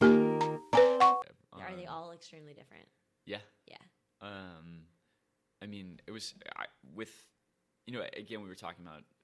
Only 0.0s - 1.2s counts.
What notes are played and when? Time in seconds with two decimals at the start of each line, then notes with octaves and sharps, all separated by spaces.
0.01 D#3 A#3 D#4 F4 G4 G#5
0.41 A#5
0.73 C4 B4 D5 G#5 A#5
1.00 F#5 C#6